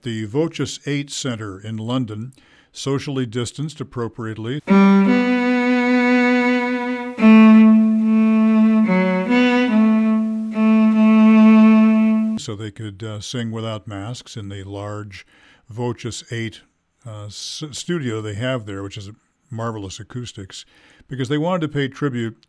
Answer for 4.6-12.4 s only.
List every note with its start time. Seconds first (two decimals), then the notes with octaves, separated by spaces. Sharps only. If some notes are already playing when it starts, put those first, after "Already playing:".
4.68 G3
5.10 B3
7.19 A3
8.03 A3
8.87 F#3
9.28 B3
9.70 A3
10.54 A3
10.95 A3